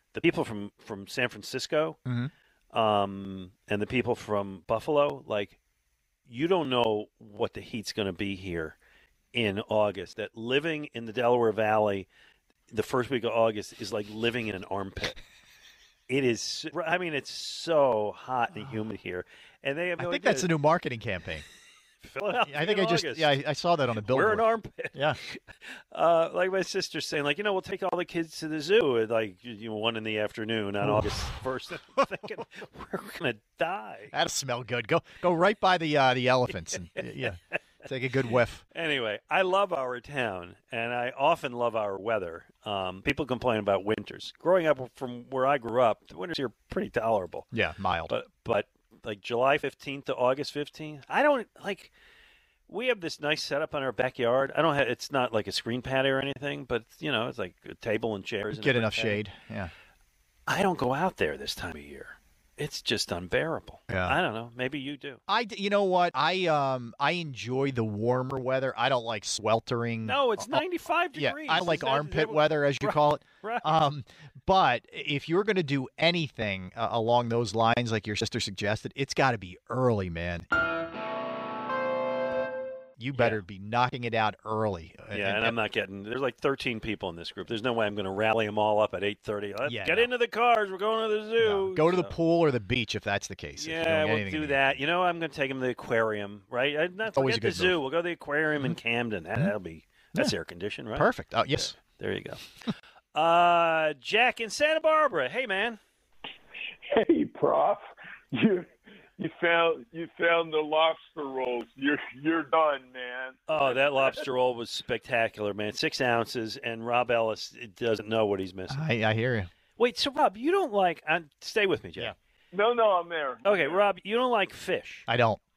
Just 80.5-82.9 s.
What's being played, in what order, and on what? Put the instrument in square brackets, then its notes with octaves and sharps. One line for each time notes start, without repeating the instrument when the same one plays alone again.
[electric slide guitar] E3 [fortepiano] F6
[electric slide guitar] B2 A3
[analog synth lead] C5